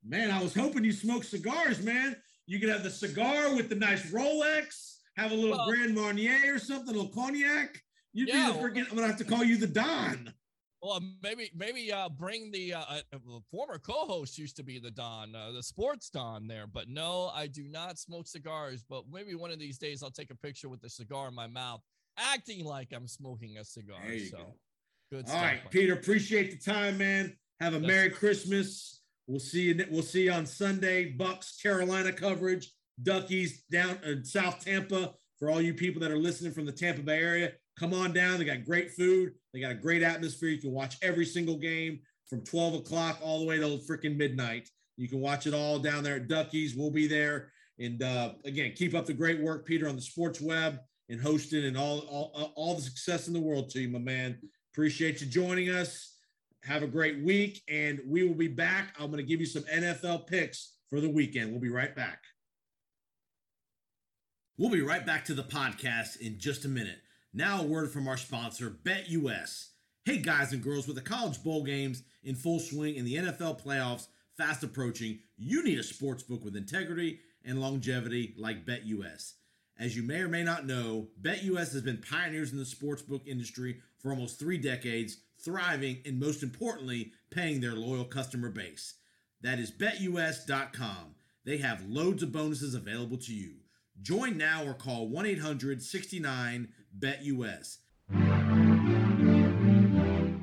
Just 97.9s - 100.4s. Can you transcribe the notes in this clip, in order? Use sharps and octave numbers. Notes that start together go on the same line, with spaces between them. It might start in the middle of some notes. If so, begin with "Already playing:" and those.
G2 D3 F3 A3
G2 E3 A3
A2 G3 D4 F4
G2 F3 A3 D4
A2 G3
F2 E3 G3 D4